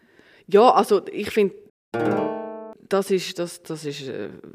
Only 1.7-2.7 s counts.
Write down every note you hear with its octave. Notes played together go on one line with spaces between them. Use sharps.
A#2
D#3
G#2
G3
A3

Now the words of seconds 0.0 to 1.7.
Ja, also ich finde,